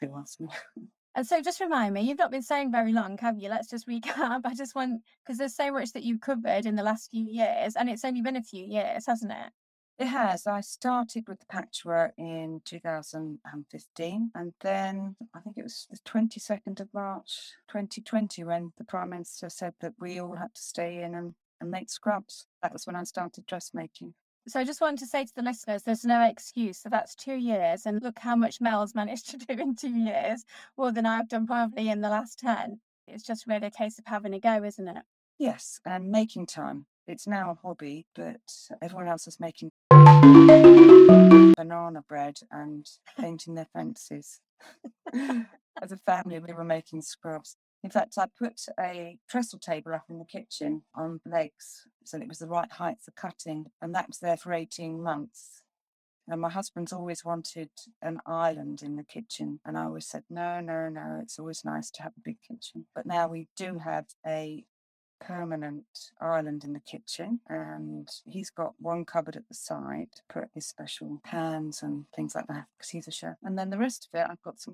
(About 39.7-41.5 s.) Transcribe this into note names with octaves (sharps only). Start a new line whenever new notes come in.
D3
A5
C#4
E4
D#5
F4
E4
F#4
F#3
E4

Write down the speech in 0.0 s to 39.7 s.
who asked me. And so just remind me, you've not been saying very long, have you? Let's just recap. I just want, because there's so much that you've covered in the last few years, and it's only been a few years, hasn't it? It has. I started with the patchwork in 2015, and then I think it was the 22nd of March 2020 when the Prime Minister said that we all had to stay in and, and make scrubs. That was when I started dressmaking. So I just wanted to say to the listeners, there's no excuse. So that's two years. And look how much Mel's managed to do in two years, more than I've done probably in the last 10. It's just really a case of having a go, isn't it? Yes, and making time. It's now a hobby, but everyone else is making